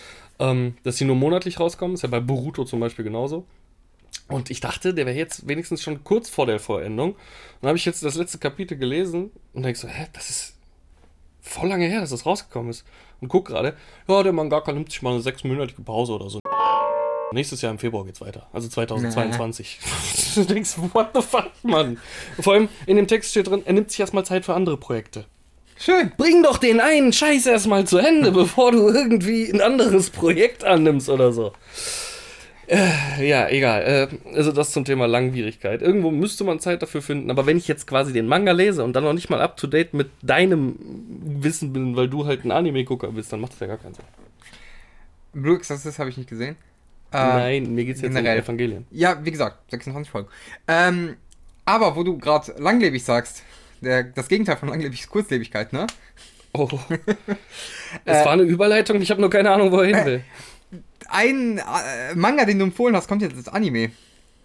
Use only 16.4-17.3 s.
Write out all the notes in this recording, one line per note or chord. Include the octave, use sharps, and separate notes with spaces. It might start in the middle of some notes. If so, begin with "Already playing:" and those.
C#5
A5
A#4
C5
D5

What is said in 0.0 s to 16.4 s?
Ähm, dass die nur monatlich rauskommen. Ist ja bei Boruto zum Beispiel genauso. Und ich dachte, der wäre jetzt wenigstens schon kurz vor der Vollendung. Dann habe ich jetzt das letzte Kapitel gelesen und denke so, hä, das ist voll lange her, dass das rausgekommen ist. Und guck gerade, ja, der Mangaka nimmt sich mal eine sechsmonatige Pause oder so.